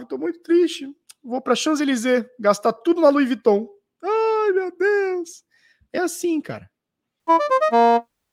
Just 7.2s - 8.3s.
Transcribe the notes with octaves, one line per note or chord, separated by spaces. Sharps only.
E4
D5
C5
D#5
A#3